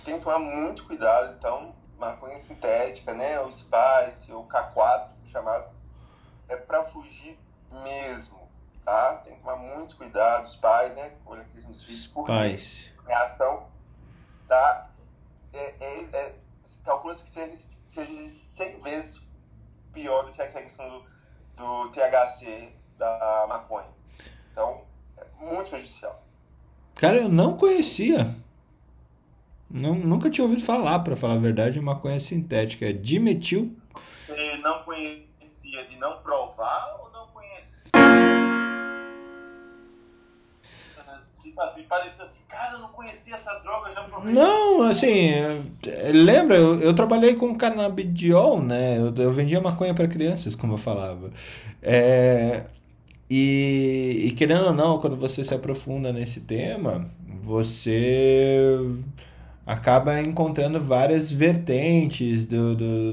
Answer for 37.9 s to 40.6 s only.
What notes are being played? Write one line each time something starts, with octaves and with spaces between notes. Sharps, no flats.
A#3 C#4 F4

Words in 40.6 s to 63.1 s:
Tipo assim, parecia assim, cara, eu não conhecia essa droga, já provei. Não, assim, lembra, eu, eu trabalhei com canabidiol, né? Eu, eu vendia maconha para crianças, como eu falava. É, e, e querendo ou não, quando você se aprofunda nesse tema, você acaba encontrando várias vertentes do, do